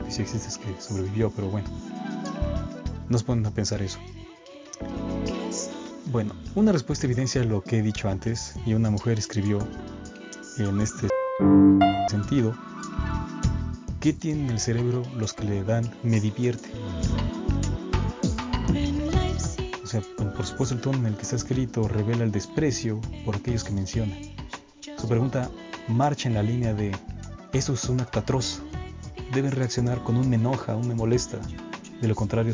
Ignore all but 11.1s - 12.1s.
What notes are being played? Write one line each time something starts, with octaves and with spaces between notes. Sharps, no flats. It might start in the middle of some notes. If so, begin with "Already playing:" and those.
Already playing: C5
G2 D3 G3
F5